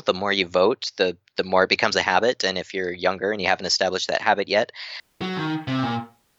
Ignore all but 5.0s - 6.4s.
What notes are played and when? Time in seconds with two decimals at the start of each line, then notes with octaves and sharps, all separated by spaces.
5.21 F#3
5.37 D#3
5.68 C3
5.83 A#2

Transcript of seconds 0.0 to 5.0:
The more you vote, the the more it becomes a habit. And if you're younger and you haven't established that habit yet,